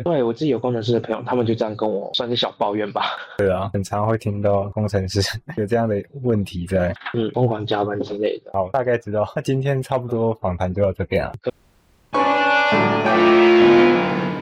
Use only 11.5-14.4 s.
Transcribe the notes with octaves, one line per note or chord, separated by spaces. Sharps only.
C#4 D4 B4 G#5 C#6
A2 D3 F#3
D#3 E3 A3 F4 C#5 G5 D6
D2 G#2 B3
F#2 D3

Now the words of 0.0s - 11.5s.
对我自己有工程师的朋友，他们就这样跟我算是小抱怨吧。对啊，很常会听到工程师有这样的问题在，嗯，疯狂加班之类的。好，大概知道。那今天差不多访谈就到这边了。